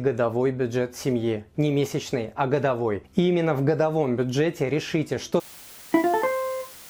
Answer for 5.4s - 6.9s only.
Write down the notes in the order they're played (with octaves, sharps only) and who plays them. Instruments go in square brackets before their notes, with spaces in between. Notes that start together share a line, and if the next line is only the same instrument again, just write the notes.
[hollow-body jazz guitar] E4
F4
A4
C5